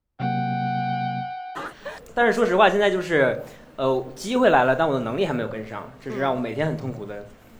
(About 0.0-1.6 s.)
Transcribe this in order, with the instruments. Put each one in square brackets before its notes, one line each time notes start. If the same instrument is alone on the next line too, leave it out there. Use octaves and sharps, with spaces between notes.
[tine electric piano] C3 F#3 A#3 [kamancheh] F#5 G5